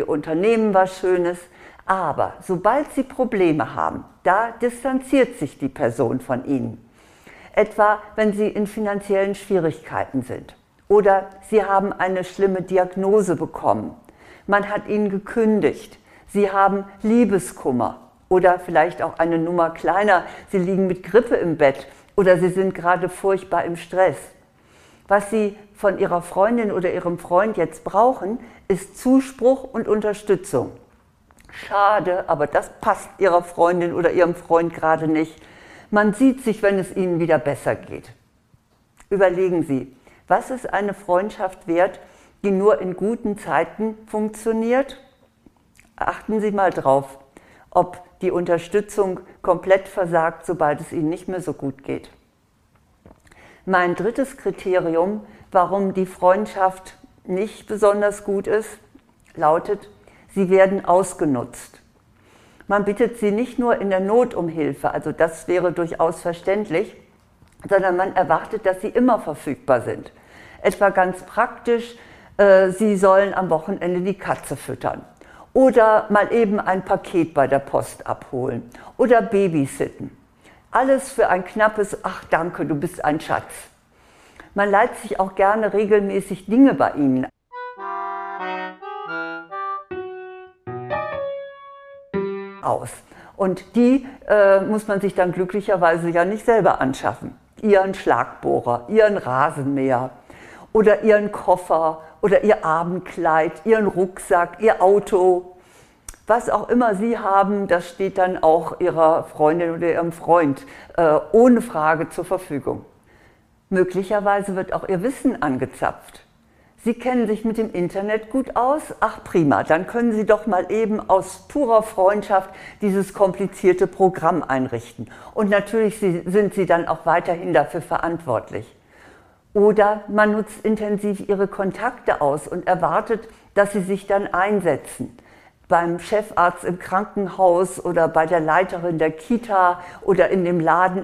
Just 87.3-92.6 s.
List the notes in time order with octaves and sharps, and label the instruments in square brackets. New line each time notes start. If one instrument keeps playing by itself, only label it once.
[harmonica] B4 B5
G3 F4 G4
F#3 D#4 F#4
G4 G#4
E3 F6
G4 D5
[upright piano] F#4
B2
D5 D#5 G#5 D6
C#5
G3